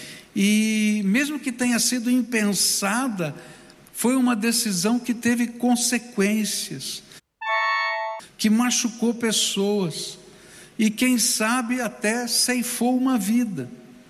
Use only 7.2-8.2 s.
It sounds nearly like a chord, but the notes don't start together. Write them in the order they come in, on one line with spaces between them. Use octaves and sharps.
A5 C#6 E5 A#5